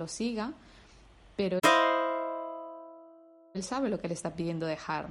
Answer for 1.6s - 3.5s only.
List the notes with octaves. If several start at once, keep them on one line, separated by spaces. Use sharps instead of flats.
E4 C5 D#5 F5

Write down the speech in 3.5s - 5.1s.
él sabe lo que le está pidiendo dejar,